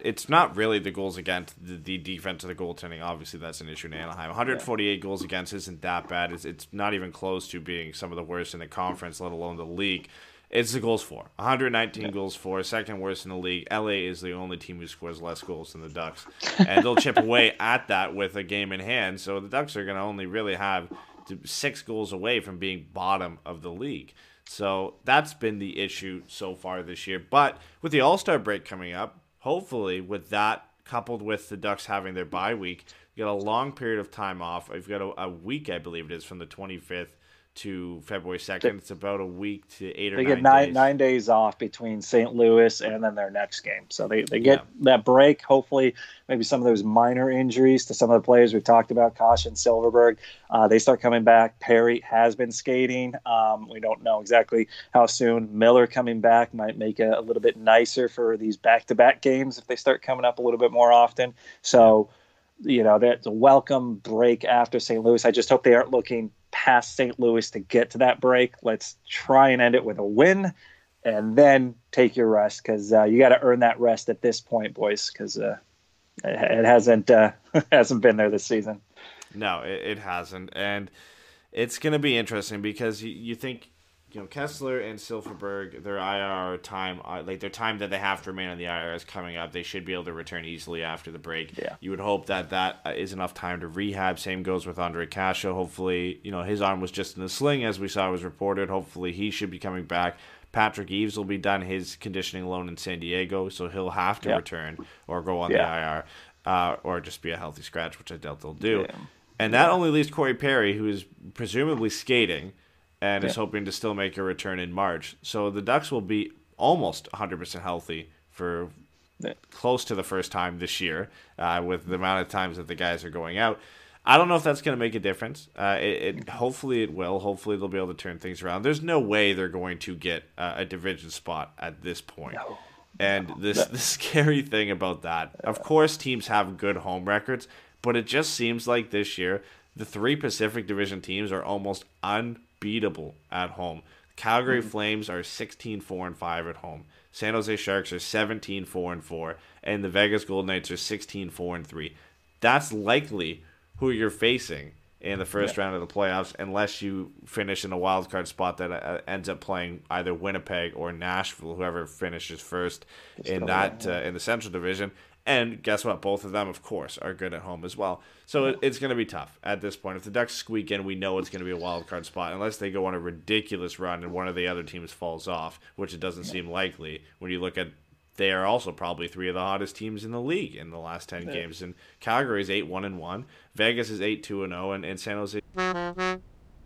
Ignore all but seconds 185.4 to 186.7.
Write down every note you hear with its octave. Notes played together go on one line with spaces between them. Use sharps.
F#3
F3
F#3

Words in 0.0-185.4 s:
It's not really the goals against the, the defense of the goaltending. Obviously, that's an issue in Anaheim. 148 goals against isn't that bad. It's, it's not even close to being some of the worst in the conference, let alone the league. It's the goals for 119 goals for, second worst in the league. LA is the only team who scores less goals than the Ducks, and they'll chip away at that with a game in hand. So the Ducks are going to only really have six goals away from being bottom of the league. So that's been the issue so far this year. But with the All Star break coming up, hopefully with that coupled with the Ducks having their bye week, you got a long period of time off. You've got a, a week, I believe it is, from the 25th to February 2nd. It's about a week to eight or They nine get nine days. nine days off between St. Louis and then their next game, so they, they get Yeah. that break. Hopefully, maybe some of those minor injuries to some of the players we've talked about, Kase and Silfverberg, uh, they start coming back. Perry has been skating. Um, we don't know exactly how soon. Miller coming back might make it a little bit nicer for these back to back games if they start coming up a little bit more often. So, you know, that's a welcome break after St. Louis. I just hope they aren't looking past St. Louis to get to that break. Let's try and end it with a win and then take your rest because uh, you got to earn that rest at this point, boys, because uh, it, it hasn't uh, hasn't been there this season. No, it, it hasn't, and it's going to be interesting because you, you think you know Kesler and Silfverberg, their IR time, uh, like their time that they have to remain on the IR is coming up. They should be able to return easily after the break. Yeah. You would hope that that uh, enough time to rehab. Same goes with Ondrej Kase. Hopefully, you know his arm was just in the sling as we saw it was reported. Hopefully, he should be coming back. Patrick Eaves will be done his conditioning loan in San Diego, so he'll have to Yeah. return or go on Yeah. the IR, uh, or just be a healthy scratch, which I doubt they'll do. And that only leaves Corey Perry, who is presumably skating and is hoping to still make a return in March. So the Ducks will be almost 100% healthy for Yeah. close to the first time this year uh, with the amount of times that the guys are going out. I don't know if that's going to make a difference. Uh, it, it hopefully it will. Hopefully they'll be able to turn things around. There's no way they're going to get uh, a division spot at this point. And this the scary thing about that, of course, teams have good home records, but it just seems like this year the three Pacific Division teams are almost unbeatable at home. Calgary Flames are 16 4 and 5 at home. San Jose Sharks are 17 4 and 4 and the Vegas Golden Knights are 16 4 and 3. That's likely who you're facing in the first round of the playoffs unless you finish in a wild card spot that uh, ends up playing either Winnipeg or Nashville whoever finishes first in that uh, in the Central Division and guess what? Both of them of course are good at home as well. So it, it's going to be tough at this point. If the Ducks squeak in we know it's going to be a wild card spot unless they go on a ridiculous run and one of the other teams falls off which it doesn't seem likely when you look at they are also probably three of the hottest teams in the league in the last 10 games. And calgary is 8-1 and 1 vegas is 8-2 and 0 and, and san jose